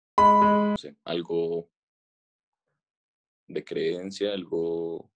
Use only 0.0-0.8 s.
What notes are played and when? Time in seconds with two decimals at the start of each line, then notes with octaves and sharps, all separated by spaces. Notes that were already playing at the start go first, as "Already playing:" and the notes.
0.18 G#3 B5
0.42 G#3